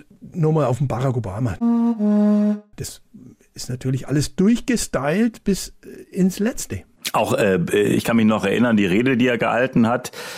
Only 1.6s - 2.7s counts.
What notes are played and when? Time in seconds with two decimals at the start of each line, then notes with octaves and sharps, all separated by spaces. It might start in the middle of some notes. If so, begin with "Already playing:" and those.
Already playing: A#3
1.98 G#3